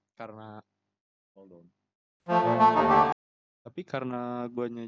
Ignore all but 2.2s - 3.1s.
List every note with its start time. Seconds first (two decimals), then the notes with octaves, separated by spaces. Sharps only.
2.28 F3 A3
2.44 A#2
2.59 A3
2.75 D#2 D#4
2.89 D3 A3 G4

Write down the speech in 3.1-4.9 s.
tapi karena guanya